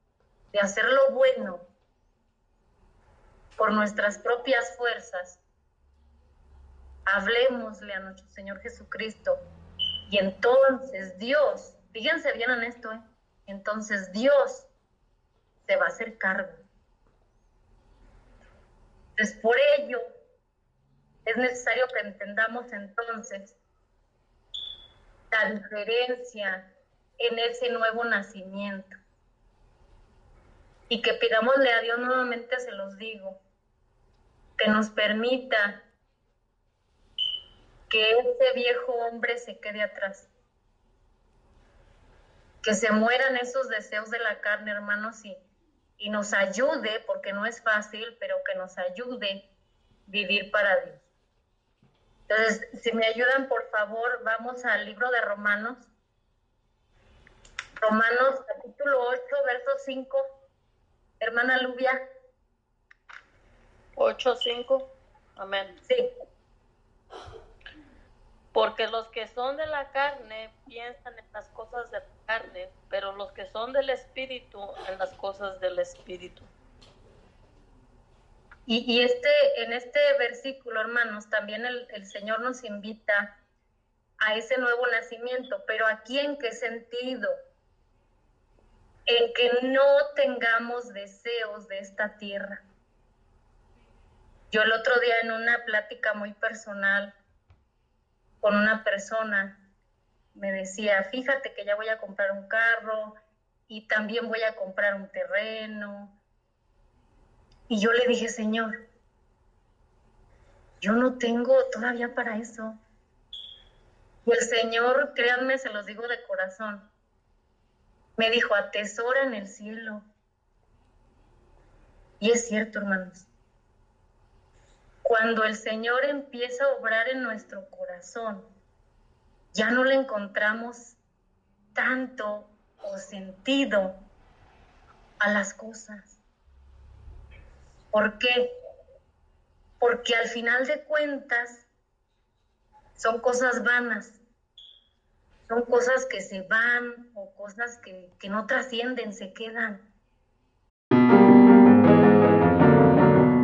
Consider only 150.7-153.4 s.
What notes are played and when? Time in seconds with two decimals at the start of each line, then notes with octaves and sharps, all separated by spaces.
150.91 B2
151.09 G3 A#3
151.28 B2
151.47 G3 A#3
151.66 G#2
151.84 E3 G#3
152.03 G#2
152.22 E3 G#3
152.41 F2
152.60 D3 F#3 A#3
152.78 F2
152.97 D3 F#3 A#3
153.15 B2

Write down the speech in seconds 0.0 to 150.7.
de hacer lo bueno por nuestras propias fuerzas, hablemosle a nuestro Señor Jesucristo y entonces Dios, fíjense bien en esto, ¿eh? entonces Dios se va a hacer cargo. Entonces por ello es necesario que entendamos entonces la diferencia en ese nuevo nacimiento. Y que pidámosle a Dios nuevamente, se los digo, que nos permita que ese viejo hombre se quede atrás. Que se mueran esos deseos de la carne, hermanos, y, y nos ayude, porque no es fácil, pero que nos ayude vivir para Dios. Entonces, si me ayudan, por favor, vamos al libro de Romanos. Romanos capítulo 8, verso 5. Hermana Lubia. 8, 5. Amén. Sí. Porque los que son de la carne piensan en las cosas de la carne, pero los que son del Espíritu en las cosas del Espíritu. Y, este, en este versículo, hermanos, también el, Señor nos invita a ese nuevo nacimiento, pero aquí en qué sentido? En que no tengamos deseos de esta tierra. Yo el otro día en una plática muy personal con una persona me decía, fíjate que ya voy a comprar un carro y también voy a comprar un terreno y yo le dije, Señor, yo no tengo todavía para eso. Y el Señor, créanme, se los digo de corazón, me dijo, atesora en el cielo. Y es cierto, hermanos. Cuando el Señor empieza a obrar en nuestro corazón, ya no le encontramos tanto o sentido a las cosas. ¿Por qué? Porque al final de cuentas son cosas vanas, son cosas que se van o cosas que, no trascienden, se quedan.